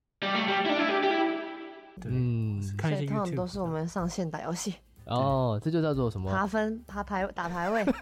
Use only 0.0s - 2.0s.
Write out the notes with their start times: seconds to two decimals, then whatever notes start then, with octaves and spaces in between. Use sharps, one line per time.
0.22 G3
0.35 A3
0.48 G3
0.66 E4
0.70 D4
0.79 E4
0.89 G4
1.04 G4
1.11 E4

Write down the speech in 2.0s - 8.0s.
对，嗯，所以通常都是我们上线打游戏。哦，这就叫做什么？爬分、爬排、打排位。